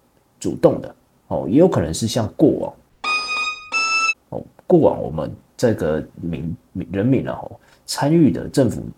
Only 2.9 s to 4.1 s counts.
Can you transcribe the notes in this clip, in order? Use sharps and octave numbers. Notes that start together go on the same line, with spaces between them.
D#6
E6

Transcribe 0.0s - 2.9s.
主动的哦，也有可能是像过往